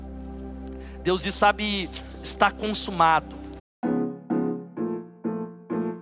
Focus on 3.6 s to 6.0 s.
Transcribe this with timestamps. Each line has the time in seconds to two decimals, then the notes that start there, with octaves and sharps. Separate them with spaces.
3.83 C#3 F3 G#3 B3 D#4
4.30 C#3 F3 G#3 B3 D#4
4.77 A#2 F3 A3
5.24 A#2 F3 A3
5.70 A#2 F3 A3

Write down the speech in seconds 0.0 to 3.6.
Deus diz: sabe, está consumado.